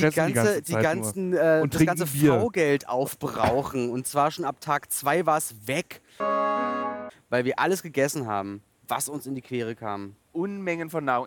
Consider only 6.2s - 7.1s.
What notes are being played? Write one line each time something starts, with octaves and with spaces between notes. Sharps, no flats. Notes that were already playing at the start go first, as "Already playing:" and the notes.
Already playing: G#3 C#4 G#4 C#5
B3